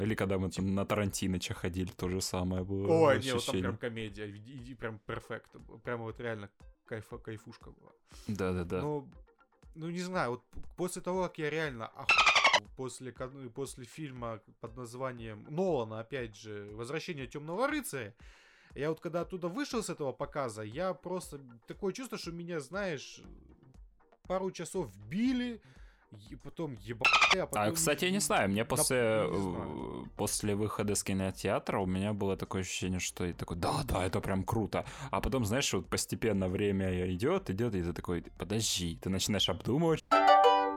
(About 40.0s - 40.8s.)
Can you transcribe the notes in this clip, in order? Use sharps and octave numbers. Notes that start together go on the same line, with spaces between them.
D4 G4 E5 G5
D5 F#5
B4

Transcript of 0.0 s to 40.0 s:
Или когда мы там на Тарантиныча ходили, то же самое было Ой, не, вот там прям комедия, и- и прям перфект. Прямо вот реально кайфа, кайфушка была. Да-да-да. Ну, ну не знаю, вот после того, как я реально охуел после, после фильма под названием Нолана, опять же, «Возвращение темного рыцаря», я вот когда оттуда вышел с этого показа, я просто... Такое чувство, что меня, знаешь, пару часов били, и потом ебали, а потом... А, кстати, я не знаю, мне после, не э, знаю. после выхода с кинотеатра у меня было такое ощущение, что я такой, да, да, это прям круто. А потом, знаешь, вот постепенно время идет, идет, и ты такой, подожди, ты начинаешь обдумывать,